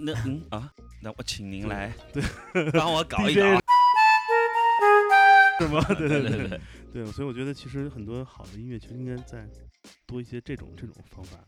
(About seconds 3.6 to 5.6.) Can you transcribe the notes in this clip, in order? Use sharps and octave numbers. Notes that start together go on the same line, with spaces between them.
B5
A5
A#4
A#5
G#4
G5